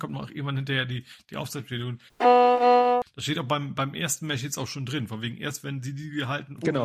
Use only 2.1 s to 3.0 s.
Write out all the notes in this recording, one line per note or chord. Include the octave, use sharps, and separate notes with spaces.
B3
B3